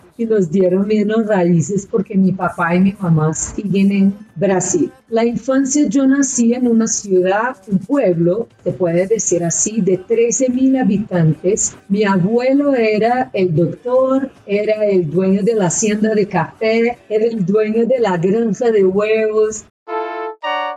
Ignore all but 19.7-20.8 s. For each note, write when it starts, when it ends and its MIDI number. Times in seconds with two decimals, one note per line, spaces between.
19.89 20.28 64
19.89 20.28 65
19.89 20.28 69
20.43 20.70 62
20.43 20.70 73
20.43 20.70 74
20.43 20.70 78
20.43 20.70 82